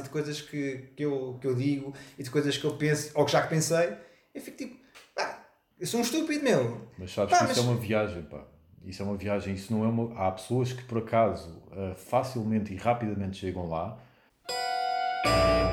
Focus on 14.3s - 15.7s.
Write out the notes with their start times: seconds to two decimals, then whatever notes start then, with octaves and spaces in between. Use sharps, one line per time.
14.49 B4 F5 F#5
15.25 A#1 F#2 D3 B4 D5 E5